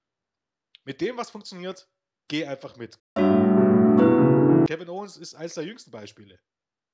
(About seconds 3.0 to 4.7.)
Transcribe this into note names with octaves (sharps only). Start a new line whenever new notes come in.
G2 F#4 C#5 E5
A2
G2
B2
A2
G2
B3 E4 B4
B2
C#3
B2
D3
E3